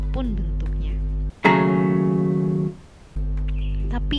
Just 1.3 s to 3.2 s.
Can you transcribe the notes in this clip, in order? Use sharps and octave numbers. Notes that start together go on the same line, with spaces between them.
D#2 C#3 F#3 A3 G#4 A#5